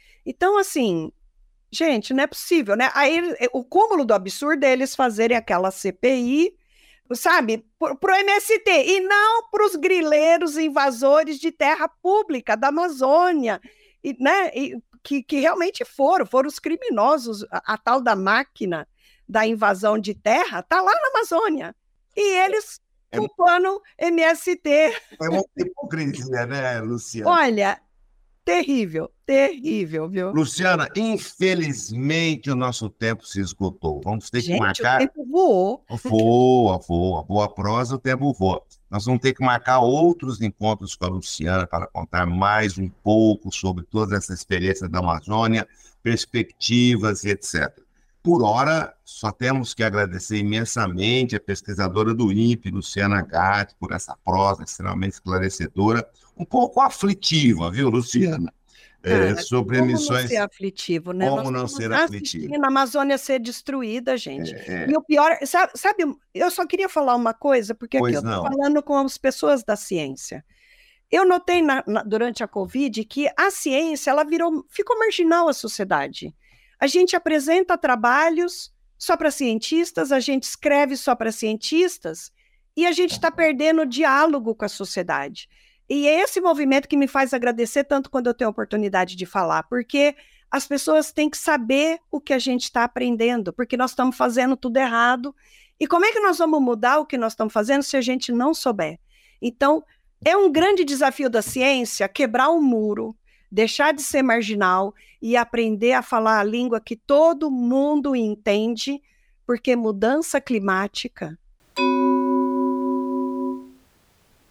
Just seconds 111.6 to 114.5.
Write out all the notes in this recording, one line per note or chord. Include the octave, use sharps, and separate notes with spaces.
C4 F#4 C#5 B5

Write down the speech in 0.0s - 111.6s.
Então, assim, gente, não é possível, né? Aí o cúmulo do absurdo é eles fazerem aquela CPI sabe, para o MST, e não para os grileiros invasores de terra pública da Amazônia, e, né, e, que, que realmente foram, foram os criminosos, a, a tal da máquina da invasão de terra, está lá na Amazônia. E eles é, culpando MST. É uma hipocrisia, né, Luciana? Olha, terrível, terrível, viu? Luciana, infelizmente o nosso tempo se esgotou. Vamos ter Gente, que marcar. O tempo voou. Voa, voa, boa prosa, o tempo voa. Nós vamos ter que marcar outros encontros com a Luciana para contar mais um pouco sobre toda essa experiência da Amazônia, perspectivas e etc. Por hora, só temos que agradecer imensamente a pesquisadora do INPE, Luciana Gatti, por essa prosa extremamente esclarecedora, um pouco aflitiva, viu, Luciana? É, sobre como emissões. Como não ser aflitivo, né? Como Nós não ser aflitivo? Na Amazônia ser destruída, gente. É, é. E o pior, sabe, sabe, eu só queria falar uma coisa, porque aqui eu estou falando com as pessoas da ciência. Eu notei na, na, durante a Covid que a ciência ela virou, ficou marginal à sociedade. A gente apresenta trabalhos só para cientistas, a gente escreve só para cientistas, e a gente está perdendo o diálogo com a sociedade. E é esse movimento que me faz agradecer tanto quando eu tenho a oportunidade de falar, porque as pessoas têm que saber o que a gente está aprendendo, porque nós estamos fazendo tudo errado. E como é que nós vamos mudar o que nós estamos fazendo se a gente não souber? Então, é um grande desafio da ciência quebrar o muro, deixar de ser marginal e aprender a falar a língua que todo mundo entende, porque mudança climática